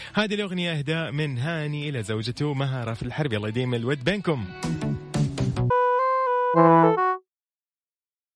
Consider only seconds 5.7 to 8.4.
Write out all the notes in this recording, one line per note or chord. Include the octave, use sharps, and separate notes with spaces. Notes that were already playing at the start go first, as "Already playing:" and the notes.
Already playing: B4
C5
B4
E3 C5
B4
A4
F#4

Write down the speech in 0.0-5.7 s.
هذه الأغنية إهداء من هاني إلى زوجته مها الحربي. الله يديم الود بينكم.